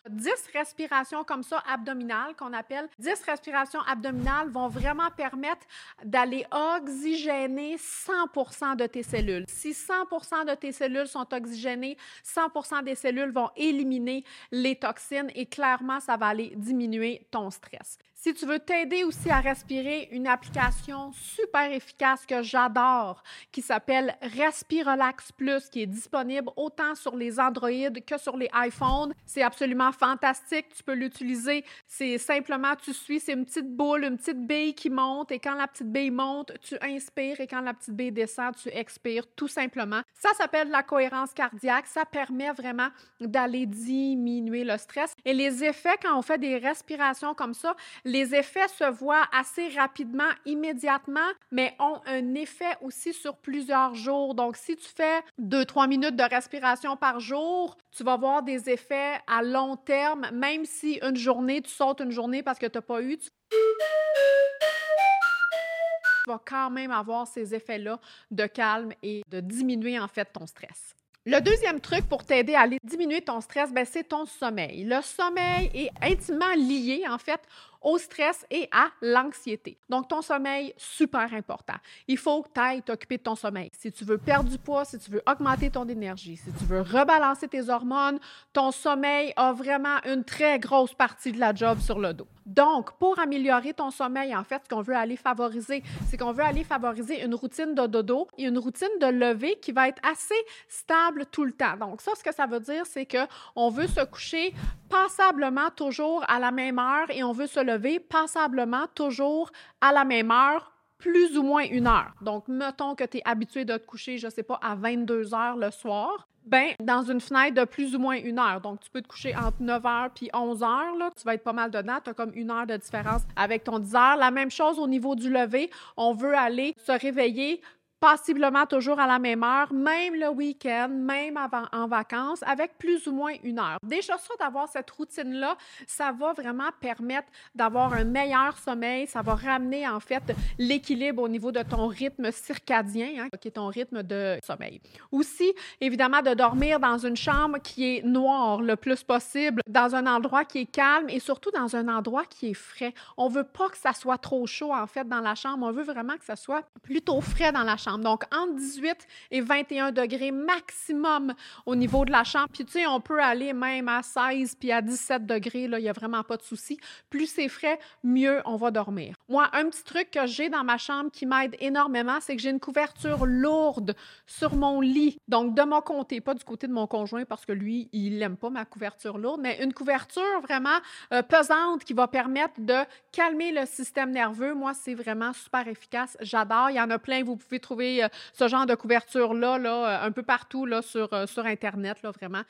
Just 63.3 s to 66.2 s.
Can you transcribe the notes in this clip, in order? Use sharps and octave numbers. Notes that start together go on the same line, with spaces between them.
A4
D#5
C#5
D#5
G5
F6
E5
F#6